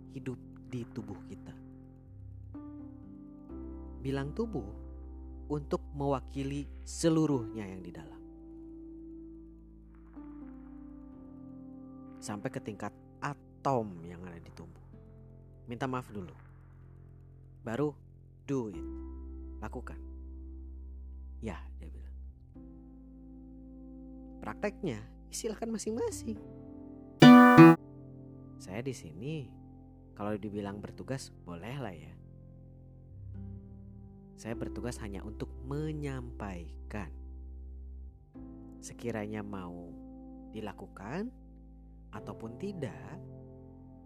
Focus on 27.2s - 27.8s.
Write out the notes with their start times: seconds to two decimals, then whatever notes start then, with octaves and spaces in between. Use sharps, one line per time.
27.22 B3 D5
27.58 E3